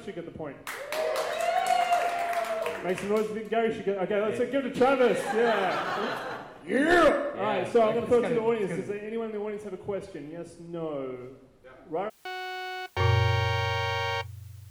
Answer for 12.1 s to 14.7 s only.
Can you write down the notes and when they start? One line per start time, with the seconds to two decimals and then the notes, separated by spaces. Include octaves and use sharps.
12.25 F#4
12.97 F#2 A#2 A#4 C#5 G5